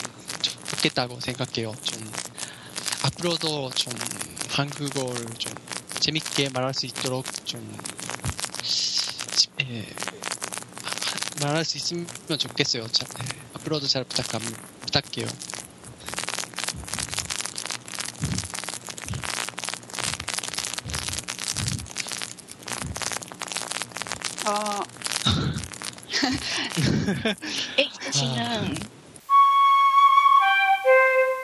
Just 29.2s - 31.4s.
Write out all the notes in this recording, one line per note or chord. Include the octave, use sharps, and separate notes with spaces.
C#6
G5
C5